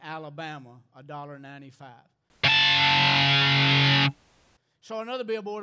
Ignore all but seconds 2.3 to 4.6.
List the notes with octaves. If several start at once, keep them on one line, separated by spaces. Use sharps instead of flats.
C#3 A5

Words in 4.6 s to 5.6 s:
Saw another billboard